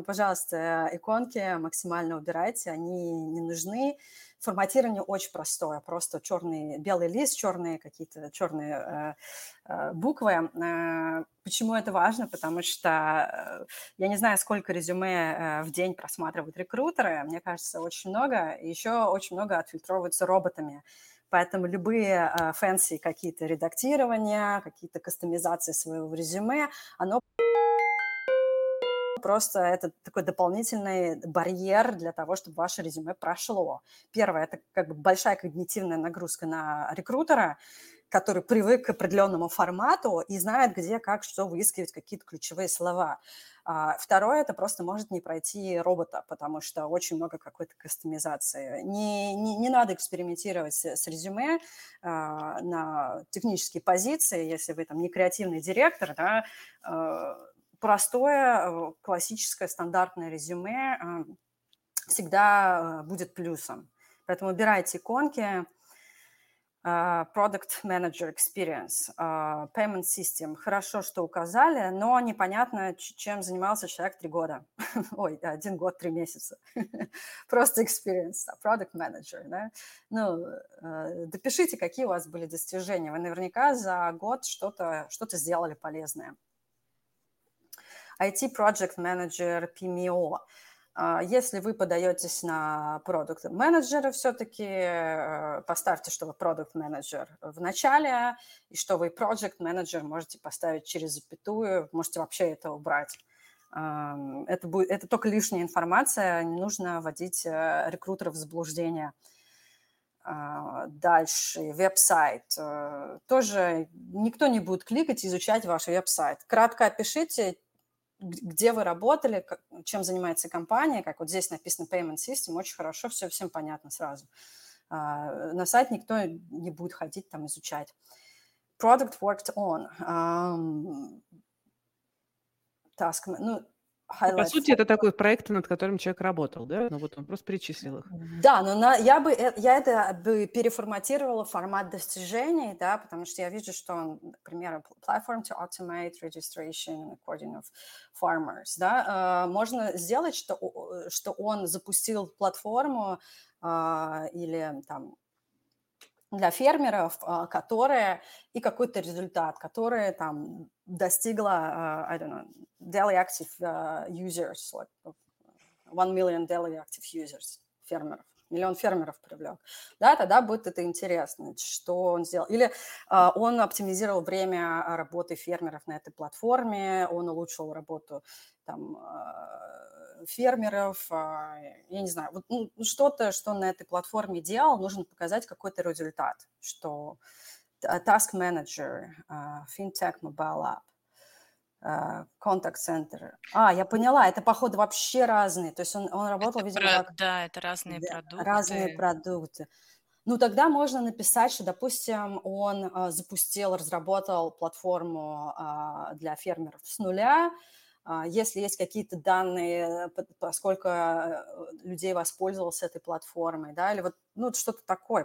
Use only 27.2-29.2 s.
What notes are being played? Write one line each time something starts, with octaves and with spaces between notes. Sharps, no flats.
A#4
G#5
C7
G6
C5
B4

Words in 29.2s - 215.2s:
просто это такой дополнительный барьер для того, чтобы ваше резюме прошло. Первое, это как бы большая когнитивная нагрузка на рекрутера, который привык к определенному формату и знает, где, как, что выискивать, какие-то ключевые слова. А второе, это просто может не пройти робота, потому что очень много какой-то кастомизации. Не, не, не надо экспериментировать с резюме а, на технические позиции, если вы там не креативный директор, да, а, простое, классическое, стандартное резюме а, всегда будет плюсом. Поэтому убирайте иконки, product Manager Experience, uh, Payment System. Хорошо, что указали, но непонятно, чем занимался человек три года. Ой, один год, три месяца. Просто Experience, Product Manager. Да? Ну, uh, допишите, какие у вас были достижения. Вы наверняка за год что-то что сделали полезное. IT Project Manager PMO. А, если вы подаетесь на продукт менеджера, все-таки э, поставьте, что вы продукт менеджер в начале, и что вы project менеджер можете поставить через запятую, можете вообще это убрать. Это, будет, это только лишняя информация, не нужно вводить э, рекрутеров в заблуждение. А, дальше, веб-сайт. Э, тоже никто не будет кликать и изучать ваш веб-сайт. Кратко опишите, где вы работали, чем занимается компания, как вот здесь написано Payment System, очень хорошо, все всем понятно сразу. А, на сайт никто не будет ходить там изучать. Product worked on. Task, ну. По сути, это такой проект, над которым человек работал, да? Ну вот он просто перечислил их. Да, но на, я бы э, я это бы переформатировала в формат достижений, да, потому что я вижу, что, например, platform to automate registration and recording of farmers, да, э, можно сделать, что, что он запустил платформу э, или там для фермеров, а, которая и какой-то результат, который там достигла, uh, I don't know, daily active uh, users, like one million daily active users фермеров миллион фермеров привлек, да, тогда будет это интересно, что он сделал. Или э, он оптимизировал время работы фермеров на этой платформе, он улучшил работу там, э, фермеров, э, я не знаю, вот, ну, что-то, что он на этой платформе делал, нужно показать какой-то результат, что Task Manager, uh, FinTech Mobile App, контакт-центр. А, я поняла, это, походу, вообще разные. То есть он, он работал, это видимо, про... как... Да, это разные да, продукты. Разные продукты. Ну, тогда можно написать, что, допустим, он а, запустил, разработал платформу а, для фермеров с нуля, а, если есть какие-то данные, поскольку э, людей воспользовался этой платформой, да, или вот ну, что-то такое,